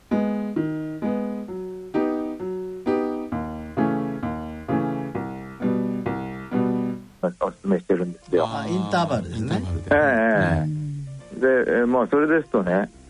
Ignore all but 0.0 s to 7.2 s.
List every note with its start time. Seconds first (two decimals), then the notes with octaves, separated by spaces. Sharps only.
0.11 G#3 B3
0.56 D#3
1.02 G#3 B3
1.48 F#3
1.94 B3 D#4 G4
2.40 F#3
2.86 B3 D#4 G4
3.32 D#2
3.77 C#3 E3 A3 C#4
4.23 D#2
4.68 C#3 E3 A3 C#4
5.15 C2
5.60 B2 G3 B3
6.06 C2
6.51 B2 G3 B3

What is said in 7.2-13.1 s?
おすすめしてるんですよ。インターバルですね。ええー、で、えー、まあそれですとね